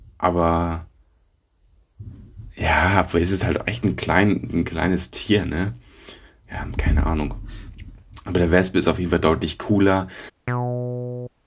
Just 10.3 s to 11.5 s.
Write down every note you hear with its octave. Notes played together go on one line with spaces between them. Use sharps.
B2